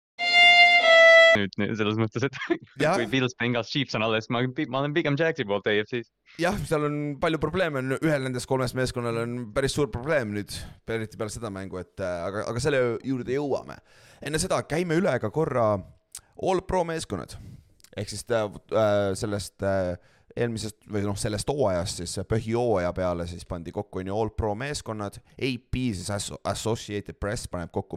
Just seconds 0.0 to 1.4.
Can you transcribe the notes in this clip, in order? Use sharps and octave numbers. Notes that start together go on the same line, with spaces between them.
F5
E5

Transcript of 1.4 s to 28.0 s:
nüüd selles mõttes, et kui Bills, Bengals, Chiefs on alles, ma, ma olen pigem Jacksi poolt AFC-s. jah, seal on palju probleeme, on ühel nendest kolmest meeskonnal on päris suur probleem nüüd, eriti peale seda mängu, et äh, aga, aga selle juurde jõuame. enne seda käime üle ka korra all pro meeskonnad ehk siis äh, äh sellest äh, eelmisest või noh, sellest hooajast siis põhihooaja peale siis pandi kokku on ju all pro meeskonnad. AP siis Associated Press paneb kokku